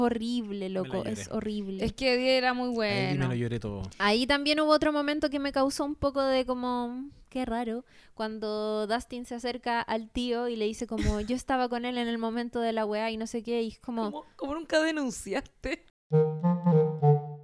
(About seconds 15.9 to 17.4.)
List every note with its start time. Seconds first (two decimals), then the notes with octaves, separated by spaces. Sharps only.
16.13 D#3
16.43 F3
16.66 F3
16.72 D#3
17.02 D3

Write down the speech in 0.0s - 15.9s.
horrible, loco, es horrible. Es que Eddie era muy Ahí me bueno. lo lloré todo. Ahí también hubo otro momento que me causó un poco de como, qué raro, cuando Dustin se acerca al tío y le dice como, yo estaba con él en el momento de la weá y no sé qué, y es como, Como, nunca denunciaste.